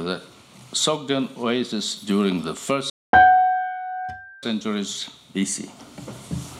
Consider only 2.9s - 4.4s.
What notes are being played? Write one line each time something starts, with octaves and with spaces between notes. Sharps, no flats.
F#5 G6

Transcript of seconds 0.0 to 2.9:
the Sogdian oasis during the first